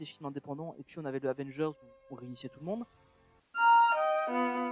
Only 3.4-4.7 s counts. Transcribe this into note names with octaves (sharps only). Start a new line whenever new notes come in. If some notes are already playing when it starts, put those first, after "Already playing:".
A#5 F6
D#5 G5
B3 F4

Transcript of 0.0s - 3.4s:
films indépendants, et puis on avait le Avengers où on réunissait tout le monde.